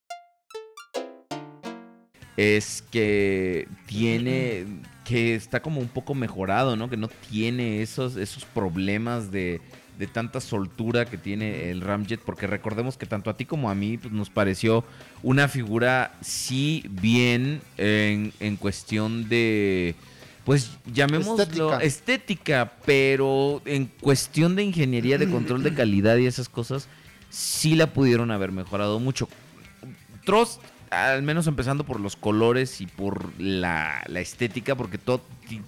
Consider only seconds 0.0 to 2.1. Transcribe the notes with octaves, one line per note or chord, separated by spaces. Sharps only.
F5
A4 E6
D6 F6
C4 E4 F4 G#4 B4 C#5
D3 D4 D#4 F4
F#3 A#3 E4